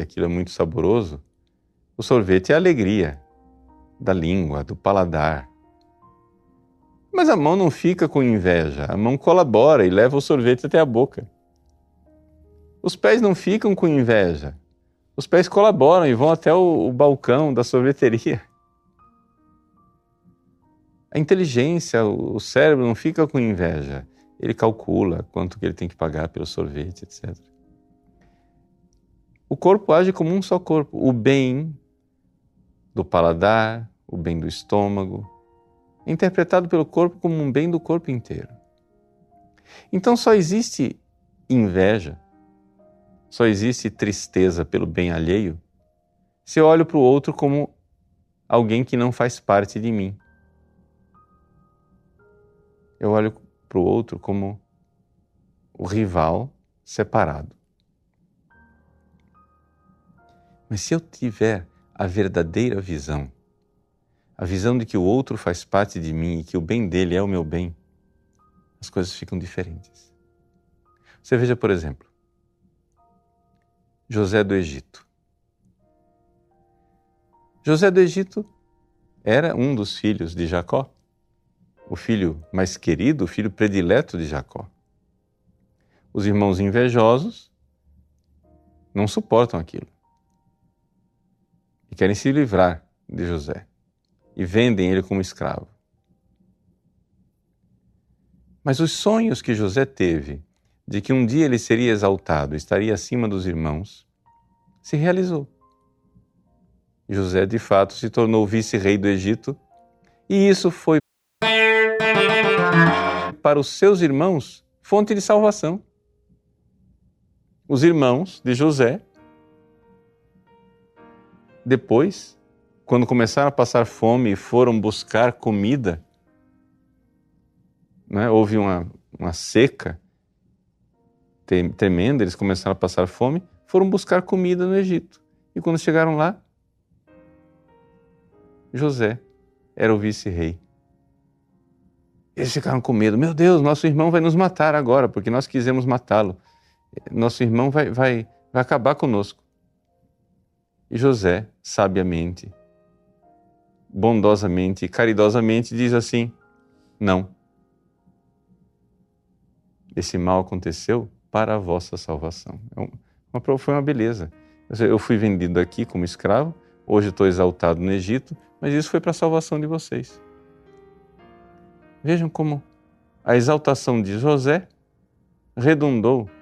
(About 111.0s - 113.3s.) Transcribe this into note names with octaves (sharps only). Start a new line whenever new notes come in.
A3
A3
G3
A3
G3
F3
E3
F2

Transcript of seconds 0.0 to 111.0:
aquilo é muito saboroso, o sorvete é a alegria da língua, do paladar. Mas a mão não fica com inveja, a mão colabora e leva o sorvete até a boca. Os pés não ficam com inveja, os pés colaboram e vão até o, o balcão da sorveteria. A inteligência, o cérebro não fica com inveja. Ele calcula quanto que ele tem que pagar pelo sorvete, etc. o corpo age como um só corpo. O bem do paladar, o bem do estômago, interpretado pelo corpo como um bem do corpo inteiro. Então só existe inveja, só existe tristeza pelo bem alheio se eu olho para o outro como alguém que não faz parte de mim. Eu olho para o outro como o rival separado. Mas se eu tiver a verdadeira visão, a visão de que o outro faz parte de mim e que o bem dele é o meu bem, as coisas ficam diferentes. Você veja, por exemplo, José do Egito. José do Egito era um dos filhos de Jacó, o filho mais querido, o filho predileto de Jacó. Os irmãos invejosos não suportam aquilo e querem se livrar de José e vendem ele como escravo. Mas os sonhos que José teve de que um dia ele seria exaltado, estaria acima dos irmãos, se realizou. José, de fato, se tornou vice-rei do Egito, e isso foi